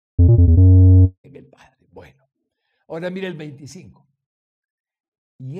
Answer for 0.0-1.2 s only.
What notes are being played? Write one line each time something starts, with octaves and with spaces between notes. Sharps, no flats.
F2
A#2
F2
E2
F#2